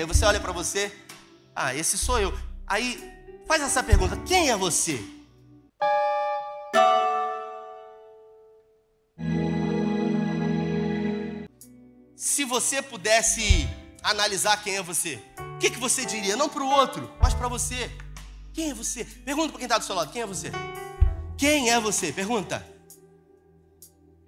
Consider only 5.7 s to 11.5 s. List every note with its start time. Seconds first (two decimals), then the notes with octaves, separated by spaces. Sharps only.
5.82 D5 G#5
6.73 A4 E5 F#5 D6
9.16 E2 E3 G#3 A#3 G#5 B6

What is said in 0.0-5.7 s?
Aí você olha para você. Ah, esse sou eu. Aí Faz essa pergunta: quem é você?